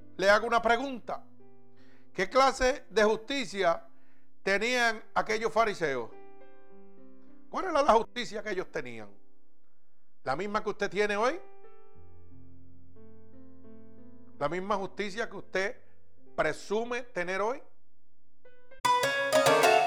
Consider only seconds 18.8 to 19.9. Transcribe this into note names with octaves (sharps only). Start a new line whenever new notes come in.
B4
C#4
C#4 D#5
D#3 A3 C#4 D4
F#4 A4 E5 F5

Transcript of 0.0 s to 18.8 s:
le hago una pregunta. ¿Qué clase de justicia tenían aquellos fariseos? ¿Cuál era la justicia que ellos tenían? ¿La misma que usted tiene hoy? ¿La misma justicia que usted presume tener hoy?